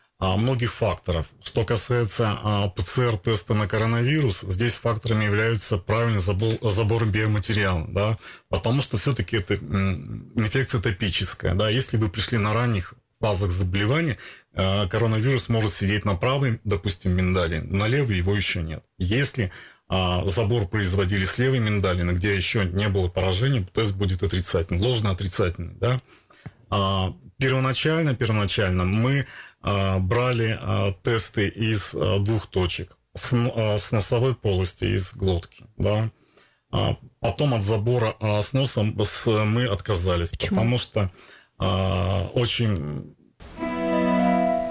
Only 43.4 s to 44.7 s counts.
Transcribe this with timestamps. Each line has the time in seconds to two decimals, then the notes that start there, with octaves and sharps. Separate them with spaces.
43.58 F#3 B3 E4
43.93 D#5
44.19 F5
44.27 E5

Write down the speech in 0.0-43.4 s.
многих факторов. Что касается а, ПЦР-теста на коронавирус, здесь факторами являются правильный забор, забор биоматериала, да, потому что все-таки это инфекция топическая, да, если вы пришли на ранних фазах заболевания коронавирус может сидеть на правой, допустим, миндале, на левой его еще нет. Если забор производили с левой миндалины, где еще не было поражения, тест будет отрицательный, ложно отрицательный, да. Первоначально, первоначально мы брали тесты из двух точек с, носовой полости, из глотки, да. Потом от забора с носом мы отказались, Почему? потому что очень